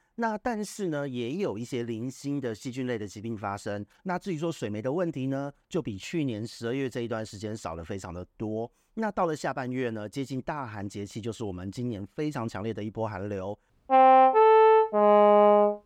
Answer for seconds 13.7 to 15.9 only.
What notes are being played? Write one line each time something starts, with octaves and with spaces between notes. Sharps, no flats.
C4
A4
G#3